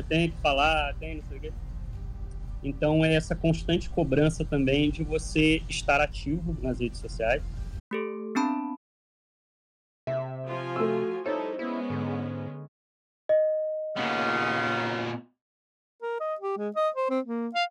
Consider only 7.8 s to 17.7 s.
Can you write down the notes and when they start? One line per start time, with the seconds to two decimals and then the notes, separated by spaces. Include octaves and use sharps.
7.91 A3 G4 A4
8.35 B3 C4 D4 A5 B5
10.07 C3 E5
10.47 F3 F4 G#5
10.76 A3 F#4 E6
11.26 G3 D#4 E4 A4 C5 C#5
11.59 G#3 B3 C#4 E4
11.90 G#2 D3
13.29 D#5
13.96 D#2 A#2 C#3 B3
16.02 A#4
16.20 D#5
16.40 G4
16.57 G#3
16.76 D#5
16.96 C5
17.10 C4
17.25 A#3
17.54 F5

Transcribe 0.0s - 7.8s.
tenho que falar, tem não sei o quê. Então, é essa constante cobrança também de você estar ativo nas redes sociais.